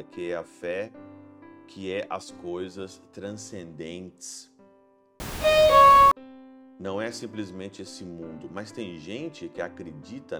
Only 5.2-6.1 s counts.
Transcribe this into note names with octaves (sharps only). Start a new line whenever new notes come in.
D#5
C#5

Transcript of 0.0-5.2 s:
que é a fé, que é as coisas transcendentes